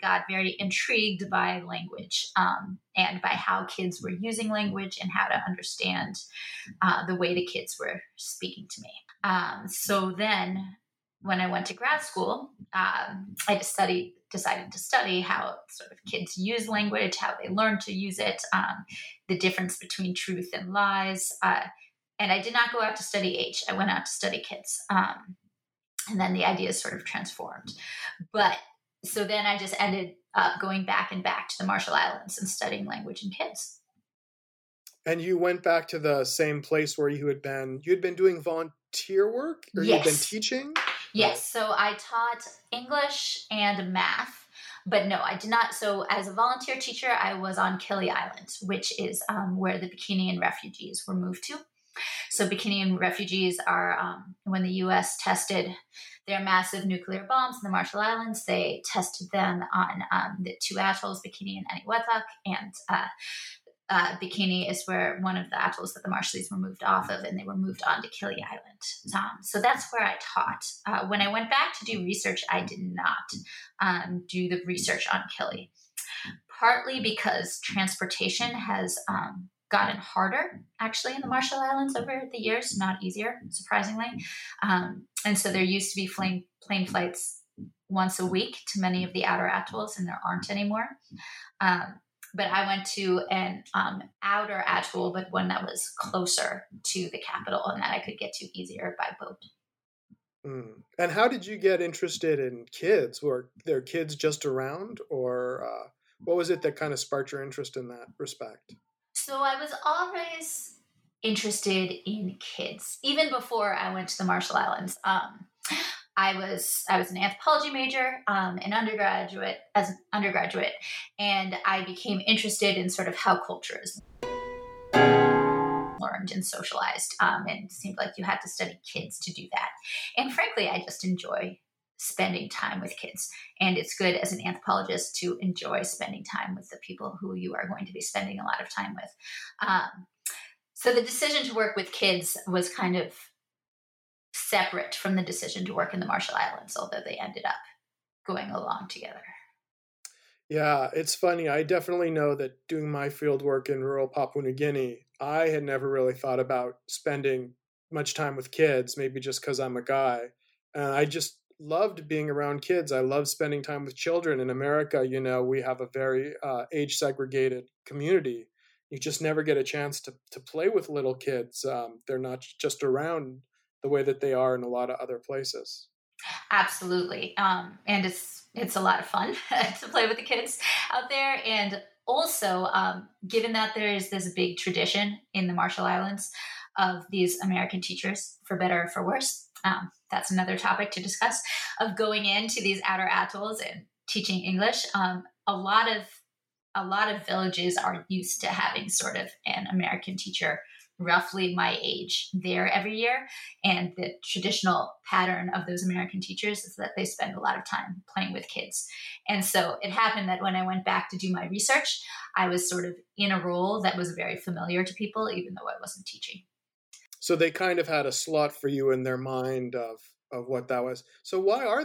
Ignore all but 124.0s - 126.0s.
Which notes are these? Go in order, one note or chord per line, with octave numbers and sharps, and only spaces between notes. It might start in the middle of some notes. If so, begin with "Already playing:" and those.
B4
B2 D#3 F3 B3 C#4 G#4